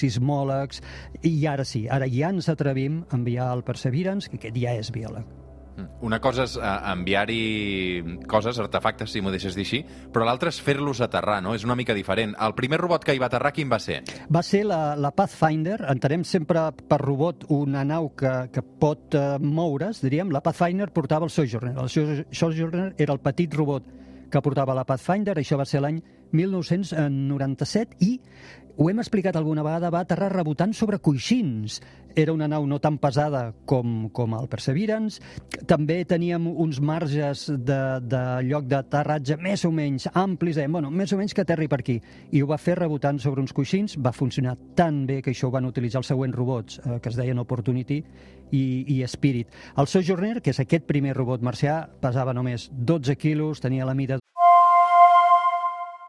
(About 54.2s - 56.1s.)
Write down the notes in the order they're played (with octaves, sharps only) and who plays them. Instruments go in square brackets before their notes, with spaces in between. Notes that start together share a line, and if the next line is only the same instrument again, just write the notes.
[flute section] F5 C6